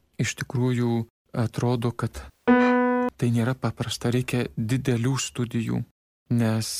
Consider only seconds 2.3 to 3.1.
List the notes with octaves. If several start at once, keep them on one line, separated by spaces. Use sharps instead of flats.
B3